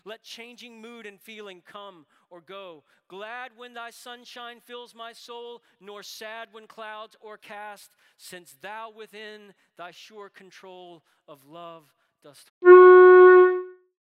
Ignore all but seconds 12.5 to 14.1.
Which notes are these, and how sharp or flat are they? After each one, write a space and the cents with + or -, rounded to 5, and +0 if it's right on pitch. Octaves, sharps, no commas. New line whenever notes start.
F#4 -20